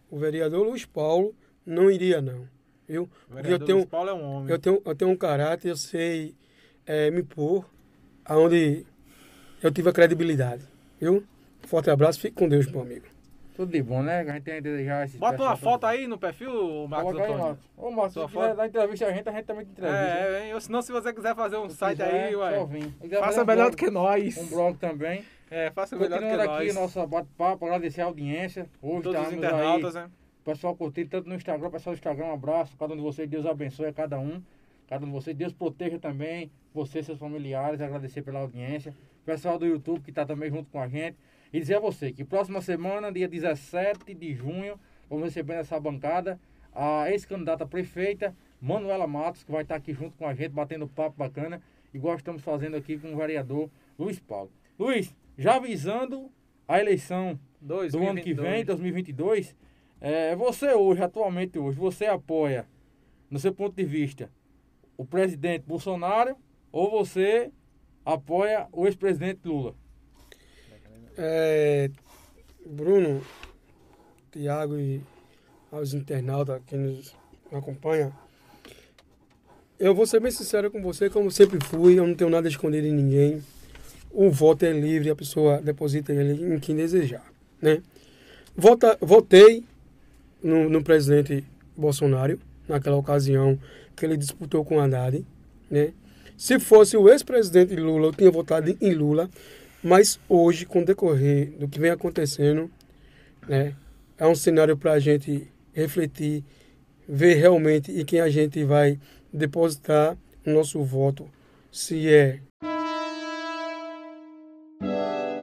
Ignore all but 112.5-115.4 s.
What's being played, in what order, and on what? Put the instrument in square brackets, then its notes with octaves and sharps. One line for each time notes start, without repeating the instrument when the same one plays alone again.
[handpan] D#4 [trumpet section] E4
[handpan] G3 B3 D4 [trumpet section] G#4 E5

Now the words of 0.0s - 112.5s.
o vereador Luiz Paulo não iria não, viu? Porque eu tenho, Luiz Paulo é um homem. Eu tenho, eu tenho um caráter, eu sei é, me pôr aonde eu tive a credibilidade, viu? Forte abraço, fique com Deus, meu amigo. Tudo de bom, né? A gente tem a desejar esse Bota uma foto aí no perfil, Marcos Coloca Antônio. Aí, Marcos. Ô, Marcos, se foto... dar entrevista a gente, a gente também te entrevista. É, é, senão se você quiser fazer um se site quiser, aí, ué, faça um melhor blog, do que nós. Um blog também. É, faça melhor do que nós. aqui nosso bate-papo, agradecer a audiência. Hoje Todos os internautas, aí, né? Pessoal curtir tanto no Instagram, pessoal do Instagram, um abraço. Cada um de vocês, Deus abençoe a cada um. Cada um de vocês, Deus proteja também você, seus familiares. Agradecer pela audiência. Pessoal do YouTube que está também junto com a gente. E dizer a você que próxima semana, dia 17 de junho, vamos receber nessa bancada a ex-candidata prefeita, Manuela Matos, que vai estar aqui junto com a gente, batendo papo bacana, igual estamos fazendo aqui com o vereador Luiz Paulo. Luiz, já avisando a eleição 2022. do ano que vem, 2022, é, você hoje, atualmente hoje, você apoia, no seu ponto de vista, o presidente Bolsonaro ou você apoia o ex-presidente Lula? É, Bruno, Tiago e aos internautas que nos acompanham, eu vou ser bem sincero com você, como sempre fui, eu não tenho nada a esconder de ninguém. O voto é livre, a pessoa deposita ele em quem desejar, né? Vota, votei no, no presidente Bolsonaro, naquela ocasião que ele disputou com Haddad, né? Se fosse o ex-presidente Lula, eu tinha votado em Lula, mas hoje, com o decorrer do que vem acontecendo, né, é um cenário para a gente refletir, ver realmente em quem a gente vai depositar o nosso voto, se é